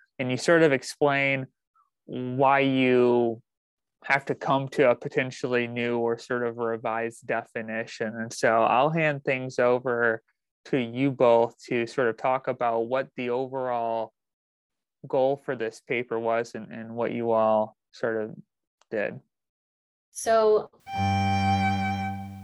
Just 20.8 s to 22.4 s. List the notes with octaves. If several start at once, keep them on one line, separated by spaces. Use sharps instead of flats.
G2 G5